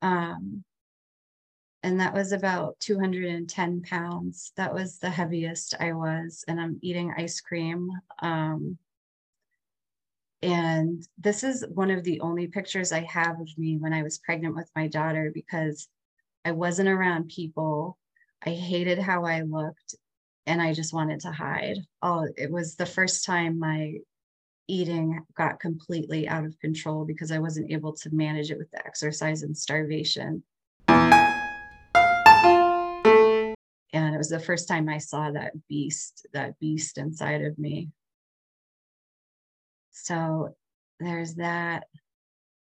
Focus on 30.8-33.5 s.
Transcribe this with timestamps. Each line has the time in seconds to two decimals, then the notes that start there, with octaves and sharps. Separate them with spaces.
30.88 E2
31.12 G#5
31.95 F5
32.26 A5
32.44 F4
33.05 A3